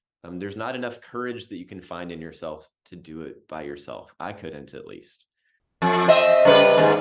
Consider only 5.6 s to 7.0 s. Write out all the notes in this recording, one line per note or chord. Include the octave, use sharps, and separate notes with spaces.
F2
C4 D#5 E5
C#3 G3 B4
D#2 G#2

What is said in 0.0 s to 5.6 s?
Um, there's not enough courage that you can find in yourself to do it by yourself. I couldn't, at least.